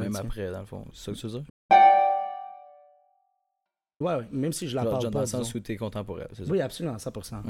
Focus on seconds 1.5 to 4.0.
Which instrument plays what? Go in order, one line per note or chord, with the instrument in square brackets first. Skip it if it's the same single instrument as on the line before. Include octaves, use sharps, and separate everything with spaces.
[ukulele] D5 F#5 G5